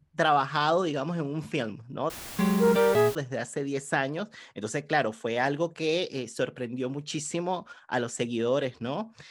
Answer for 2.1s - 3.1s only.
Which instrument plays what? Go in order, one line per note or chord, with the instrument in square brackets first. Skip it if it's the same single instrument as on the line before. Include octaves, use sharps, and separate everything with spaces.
[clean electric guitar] F#3 G#3 G4
[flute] A#4
[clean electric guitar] G3 G4 D5 [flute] A#4
[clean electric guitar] A#2 E5 [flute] G#4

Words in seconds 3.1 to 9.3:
Desde hace 10 años. Entonces, claro, fue algo que eh, sorprendió muchísimo a los seguidores, ¿no?